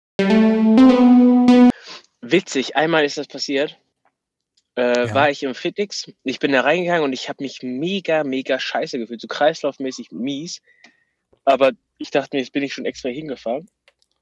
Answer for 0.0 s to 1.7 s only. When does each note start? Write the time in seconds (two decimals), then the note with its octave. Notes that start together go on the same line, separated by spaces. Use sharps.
0.19 G3
0.30 A3
0.78 C4
0.89 B3
1.48 B3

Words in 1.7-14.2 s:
Witzig, einmal ist das passiert. Äh, Ja. War ich im Fitix. Ich bin da reingegangen und ich habe mich mega, mega scheiße gefühlt. So kreislaufmäßig mies. Aber ich dachte mir, jetzt bin ich schon extra hingefahren.